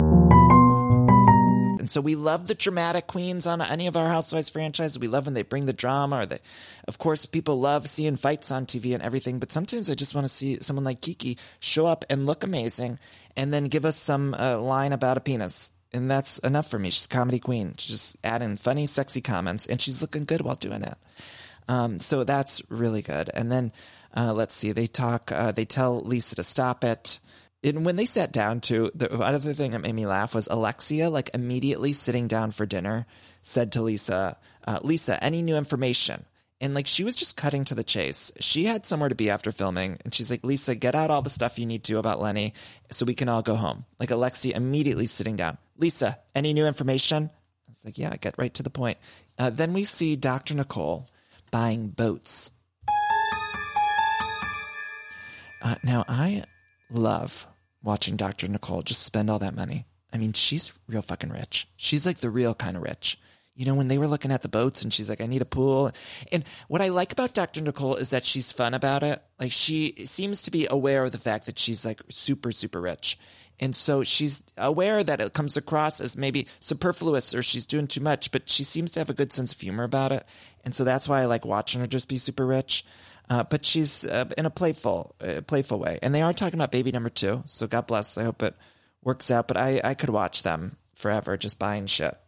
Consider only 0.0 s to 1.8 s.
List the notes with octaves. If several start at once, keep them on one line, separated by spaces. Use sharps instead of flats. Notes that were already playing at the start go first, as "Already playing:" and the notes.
Already playing: D#2
F3
B2 B5
B3 C6
B3
B2
G3 B5
B2 A#5
G3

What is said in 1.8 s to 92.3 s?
And so we love the dramatic queens on any of our Housewives franchises. We love when they bring the drama or they, of course, people love seeing fights on TV and everything. But sometimes I just want to see someone like Kiki show up and look amazing and then give us some uh, line about a penis. And that's enough for me. She's comedy queen. She's just adding funny, sexy comments and she's looking good while doing it. Um, so that's really good. And then, uh, let's see, they talk, uh, they tell Lisa to stop it and when they sat down to the other thing that made me laugh was Alexia, like immediately sitting down for dinner, said to Lisa, uh, Lisa, any new information? And like she was just cutting to the chase. She had somewhere to be after filming, and she's like, Lisa, get out all the stuff you need to about Lenny so we can all go home. Like Alexia immediately sitting down. Lisa, any new information? I was like, yeah, get right to the point. Uh, then we see Dr. Nicole buying boats. Uh, now I love watching Dr. Nicole just spend all that money. I mean, she's real fucking rich. She's like the real kind of rich. You know, when they were looking at the boats and she's like, I need a pool. And what I like about Dr. Nicole is that she's fun about it. Like she seems to be aware of the fact that she's like super, super rich. And so she's aware that it comes across as maybe superfluous or she's doing too much, but she seems to have a good sense of humor about it. And so that's why I like watching her just be super rich. Uh, but she's uh, in a playful, uh, playful way. And they are talking about baby number two. So God bless. I hope it works out. But I, I could watch them forever just buying shit.